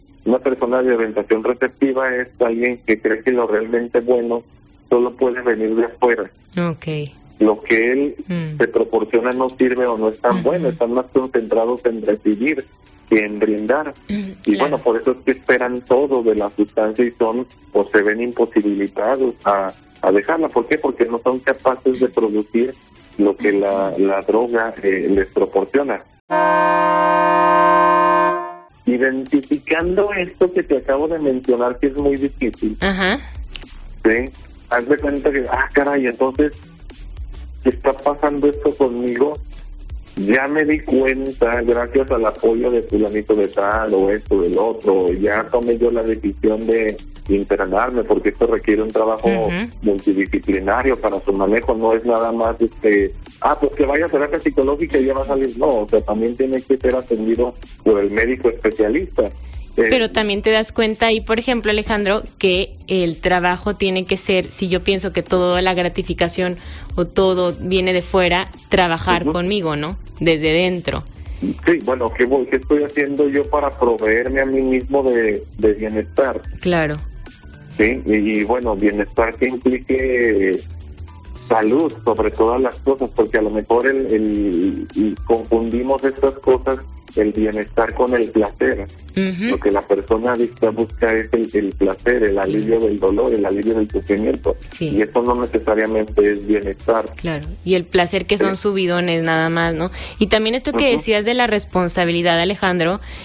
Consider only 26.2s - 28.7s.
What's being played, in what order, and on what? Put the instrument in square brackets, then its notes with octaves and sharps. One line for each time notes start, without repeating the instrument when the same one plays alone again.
[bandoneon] F3 D#4 F4